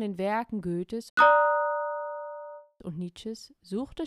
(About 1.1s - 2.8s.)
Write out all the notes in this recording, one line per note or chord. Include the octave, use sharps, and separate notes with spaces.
D5 A#5 D#6 F#6